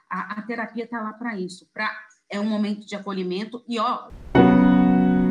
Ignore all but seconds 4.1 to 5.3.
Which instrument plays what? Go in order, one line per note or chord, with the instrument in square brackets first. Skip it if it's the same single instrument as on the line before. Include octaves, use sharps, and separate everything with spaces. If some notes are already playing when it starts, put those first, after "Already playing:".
[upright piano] C#3 F#3 B3 F#4 F#5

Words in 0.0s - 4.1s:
A, a terapia está lá para isso, para é um momento de acolhimento, e ó,